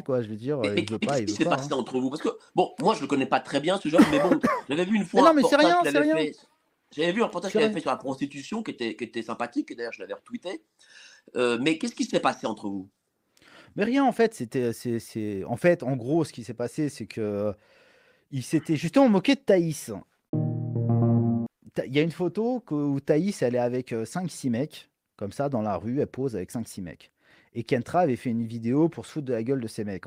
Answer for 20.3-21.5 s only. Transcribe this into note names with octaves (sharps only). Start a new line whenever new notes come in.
A#2 D#3
A#2
A#2
A#2
G#2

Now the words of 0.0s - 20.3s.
quoi. Je veux dire, Mais, mais il veut qu'est-ce pas, il qui s'est pas. passé hein. entre vous Parce que, bon, moi je le connais pas très bien ce jeune, mais bon, j'avais vu une fois Mais non, mais c'est rien, qu'il c'est avait rien. fait. J'avais vu un reportage qu'il avait fait sur la prostitution qui était, qui était sympathique, et d'ailleurs je l'avais retweeté. Mais qu'est-ce qui s'est passé entre vous? Mais rien, en fait, c'était, c'est, c'est- en fait, en gros, ce qui s'est passé, c'est que il s'était justement moqué de Thaïs.